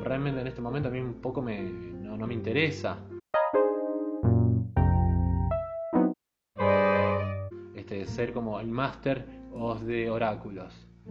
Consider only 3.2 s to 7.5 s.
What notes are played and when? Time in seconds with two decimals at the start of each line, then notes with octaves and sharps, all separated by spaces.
3.34 C#5 D#5 F5 G#5 A#5 B5
3.53 D4 D#4 G#4 C5 D#5
4.23 F#2 A#2
4.76 A#1 F2 C3 G5 A#5
5.51 E5
5.93 F#3 B3 C4 D#4 E4
6.58 G2 G#4 B4 C5 D5 D#5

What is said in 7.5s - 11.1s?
este, ser como el máster de oráculos.